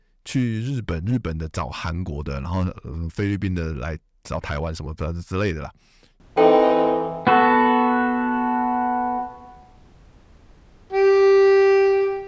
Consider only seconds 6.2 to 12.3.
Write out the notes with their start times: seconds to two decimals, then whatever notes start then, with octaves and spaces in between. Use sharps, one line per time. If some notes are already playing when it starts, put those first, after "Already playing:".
6.37 E3 C4 D#4 A4 C5 G5
7.27 B3 F#4 A4
10.93 G4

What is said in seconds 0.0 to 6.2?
去日本，日本的找韩国的，然后、呃、菲律宾的来找台湾什么的之类的啦。